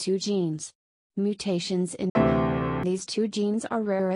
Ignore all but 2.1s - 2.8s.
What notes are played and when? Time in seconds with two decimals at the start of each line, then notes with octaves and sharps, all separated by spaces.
2.15 D2 C3 E3 E5